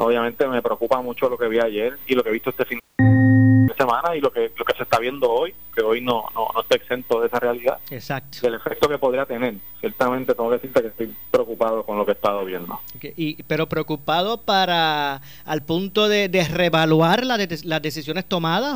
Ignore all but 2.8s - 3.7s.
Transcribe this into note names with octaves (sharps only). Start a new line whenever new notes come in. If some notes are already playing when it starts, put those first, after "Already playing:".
A2 C4 A#6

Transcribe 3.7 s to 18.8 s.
de semana y lo que lo que se está viendo hoy, que hoy no, no, no está exento de esa realidad. Exacto. Del efecto que podría tener. Ciertamente tengo que decirte que estoy preocupado con lo que he estado viendo. Y, pero preocupado para al punto de, de reevaluar las decisiones tomadas